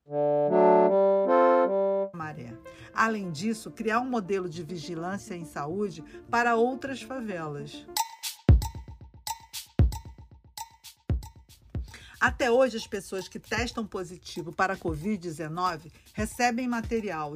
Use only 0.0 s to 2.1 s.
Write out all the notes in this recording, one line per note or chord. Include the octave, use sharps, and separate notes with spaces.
D3
F#3 A3 D4
G3
C4 F4 A4 C5
G3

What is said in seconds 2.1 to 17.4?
Maré. Além disso, criar um modelo de vigilância em saúde para outras favelas. Até hoje, as pessoas que testam positivo para a Covid-19 recebem material